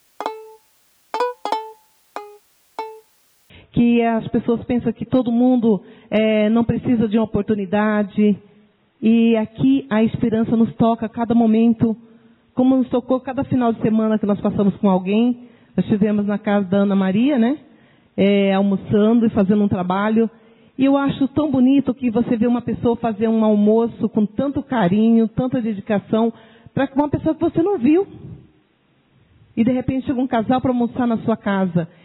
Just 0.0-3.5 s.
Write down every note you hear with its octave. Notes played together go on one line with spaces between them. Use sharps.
G#4
A4
A4
B4
G#4
A4
G#4
A4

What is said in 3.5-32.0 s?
que as pessoas pensam que todo mundo é, não precisa de uma oportunidade. E aqui a esperança nos toca a cada momento, como nos tocou cada final de semana que nós passamos com alguém. Nós estivemos na casa da Ana Maria, né? É, almoçando e fazendo um trabalho. E eu acho tão bonito que você vê uma pessoa fazer um almoço com tanto carinho, tanta dedicação, para uma pessoa que você não viu. E de repente chega um casal para almoçar na sua casa.